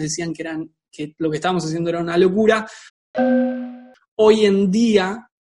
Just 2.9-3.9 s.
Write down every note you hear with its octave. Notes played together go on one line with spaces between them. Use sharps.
B3 C5 D#5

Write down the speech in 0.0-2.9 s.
decían que eran que lo que estábamos haciendo era una locura,